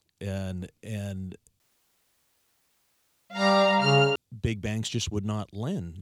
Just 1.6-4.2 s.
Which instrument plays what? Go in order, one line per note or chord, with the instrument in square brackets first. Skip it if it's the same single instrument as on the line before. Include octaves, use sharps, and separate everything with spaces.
[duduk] G3 [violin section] F5 A#5
[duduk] C#3 [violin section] F6